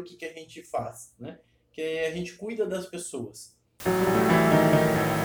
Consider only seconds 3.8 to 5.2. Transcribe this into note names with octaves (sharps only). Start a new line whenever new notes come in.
A1 F#3
G3
A1
A2 A3
A1 E3 E4
D#3 D#4
D#3 D#4
A1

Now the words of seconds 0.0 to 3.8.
o que, que a gente faz, né? Que a gente cuida das pessoas.